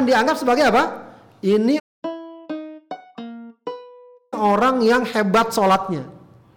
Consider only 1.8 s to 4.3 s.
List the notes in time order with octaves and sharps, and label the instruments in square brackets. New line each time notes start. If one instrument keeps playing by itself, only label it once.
[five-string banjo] E4
D#4
F#5
A#3
B4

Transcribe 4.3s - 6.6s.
orang yang hebat sholatnya.